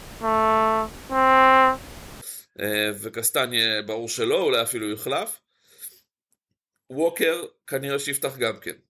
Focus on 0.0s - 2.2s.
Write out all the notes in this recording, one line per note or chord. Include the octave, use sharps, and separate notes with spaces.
A3
C4